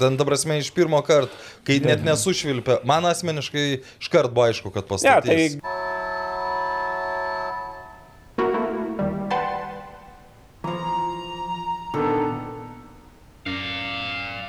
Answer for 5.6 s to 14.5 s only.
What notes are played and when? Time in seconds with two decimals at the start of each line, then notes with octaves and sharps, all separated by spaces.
5.64 F#3 E4 A5
8.38 A#3 E4 F#4 A#4
8.54 A3 A#3 E4
8.99 D#2 G3
9.30 B4 F#5 G5 A5 C6 A6
10.64 E3 F3 A#5
11.94 A#2 D3 D#3 B3 A4
13.46 F#2 D5 F5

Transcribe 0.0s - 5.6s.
Ten, ta prasme, iš pirmo karto, kai net nesušvilpė, man asmeniškai iškart buvo aišku, kad Ne, tai pastatys.